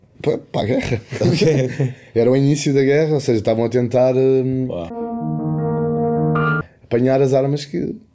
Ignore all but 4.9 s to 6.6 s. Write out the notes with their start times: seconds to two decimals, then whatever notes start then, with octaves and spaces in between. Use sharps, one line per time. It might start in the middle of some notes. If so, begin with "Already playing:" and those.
Already playing: A#3
5.01 A#3
5.20 D#3
5.39 D#3
5.58 A#3
5.78 A#3
5.97 A#3
6.16 D#3
6.35 D3 D6 F6